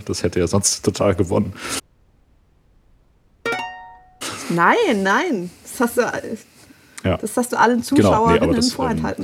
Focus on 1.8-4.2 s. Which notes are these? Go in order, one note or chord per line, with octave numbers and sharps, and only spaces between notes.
A#4
F#5
A#5